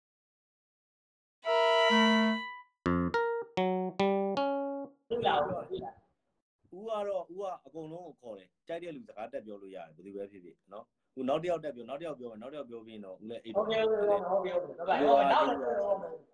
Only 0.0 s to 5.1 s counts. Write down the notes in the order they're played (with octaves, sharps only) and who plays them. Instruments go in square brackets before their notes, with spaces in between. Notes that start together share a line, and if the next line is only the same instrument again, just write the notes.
[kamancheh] A#4 [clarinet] E5 [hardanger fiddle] B5
[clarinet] A3
[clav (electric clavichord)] F2
A#4
F#3
G3
C#4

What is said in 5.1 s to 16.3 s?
လာဘူးကြည့်လားဦးကတော့ဦးကအကုန်လုံးကိုခေါ်တယ်ကြိုက်တဲ့လူစကားတက်ပြောလို့ရတယ်ဘယ်သူပဲဖြစ်ဖြစ်နော်ဦးနောက်တစ်ယောက်တက်ပြောနောက်တစ်ယောက်ပြောမယ်နောက်တစ်ယောက်ပြောပြီးရင်တော့ဦးလည်းအိတ် ဟုတ်ကဲ့ဟုတ်ကဲ့ဟုတ်ကဲ့ဟုတ်ကဲ့ဘိုင်ဟောနောက်လည်းပြောမယ်